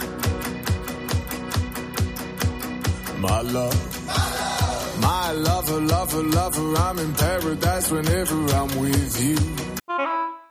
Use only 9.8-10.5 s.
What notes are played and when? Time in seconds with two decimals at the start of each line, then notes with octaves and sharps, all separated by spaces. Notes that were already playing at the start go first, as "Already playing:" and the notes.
9.89 F4
9.98 C#4
10.06 E4